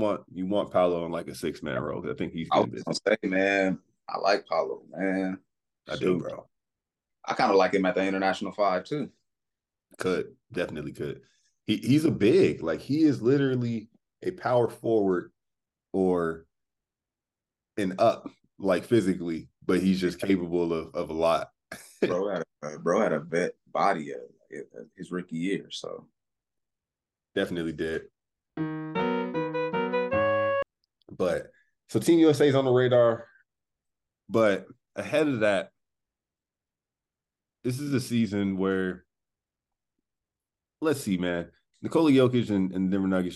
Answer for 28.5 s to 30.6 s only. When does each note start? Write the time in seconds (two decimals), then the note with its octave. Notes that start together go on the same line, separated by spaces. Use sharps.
28.57 D#3
28.95 F#3 B3 A#4
29.34 D#3 B4
29.54 B4
29.73 F#3 B3 A#4
29.93 B4
30.12 G#2 C#5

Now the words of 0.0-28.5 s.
want you want Paolo in like a six man role. I think he's. I was say, man, I like Paolo, man. I Shoot. do, bro. I kind of like him at the international five too. Could definitely could. He he's a big like he is literally a power forward or an up like physically, but he's just capable of of a lot bro had a, bro had a vet body of his rookie year, so definitely did.